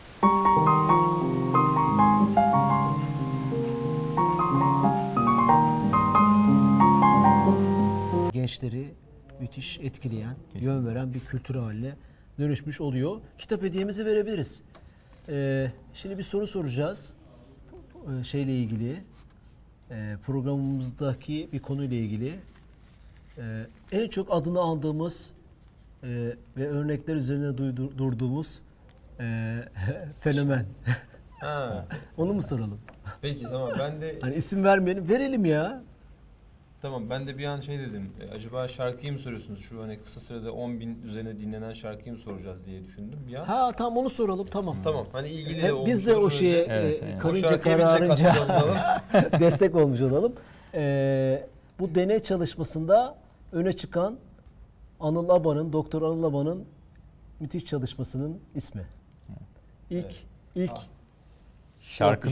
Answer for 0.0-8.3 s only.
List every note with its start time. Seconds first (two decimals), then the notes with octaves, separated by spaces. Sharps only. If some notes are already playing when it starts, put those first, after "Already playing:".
0.23 G3 A#5 C#6
0.45 A#5 C#6
0.56 D#3
0.66 C6 D#6
0.88 F3 A#5 C#6
1.21 C3
1.54 D#3 C6 D#6
1.76 A#5 C#6
1.88 G#2
1.99 G#5 C6
2.21 G3
2.37 F5 G#5
2.53 C#3 A#5 C#6
2.70 G#5 C6
2.86 D#3
3.19 C3
3.52 A#3
3.85 D#3
4.17 F3 A#5 C#6
4.29 C#6
4.39 C6 D#6
4.51 C#3 C6
4.61 A#5 C#6
4.83 G3 F5 G#5
5.16 A#2 D#6
5.27 C#6
5.38 C6
5.49 D#3 G5 A#5
5.82 G2
5.93 C6 D#6
6.15 G#3 C6 D#6
6.47 C#3
6.80 F3 A#5 C#6
7.02 G#5 C6
7.13 G2
7.24 G5 A#5
7.46 G3
7.79 G2
8.12 F3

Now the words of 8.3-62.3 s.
gençleri müthiş etkileyen, yön Kesinlikle. veren bir kültür haline dönüşmüş oluyor. Kitap hediyemizi verebiliriz. Ee, şimdi bir soru soracağız. Ee, şeyle ilgili. Ee, programımızdaki bir konuyla ilgili. Ee, en çok adını andığımız e, ve örnekler üzerine duydur- durduğumuz e, fenomen. Ha. Onu mu soralım? Peki tamam ben de Hani isim vermeyelim. Verelim ya. tamam ben de bir an şey dedim. e, acaba şarkıyı mı soruyorsunuz? Şu hani kısa sürede 10 bin üzerine dinlenen şarkıyı mı soracağız diye düşündüm bir an. Ha tamam onu soralım tamam. Tamam hani ilgili Hep olmuş biz de o şeye. Evet, e, evet. O karınca şarkıya biz de kararınca destek olmuş olalım. Ee, bu deney çalışmasında öne çıkan Anıl Aba'nın, Doktor Anıl Aba'nın müthiş çalışmasının ismi. İlk Evet. ilk. Şarkının